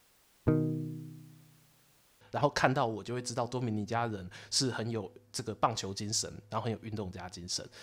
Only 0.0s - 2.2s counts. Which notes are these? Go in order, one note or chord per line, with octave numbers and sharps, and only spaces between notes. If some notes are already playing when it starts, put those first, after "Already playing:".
B2 D#3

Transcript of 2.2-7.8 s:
然后看到我就会知道，多米尼加人是很有这个棒球精神，然后很有运动家精神。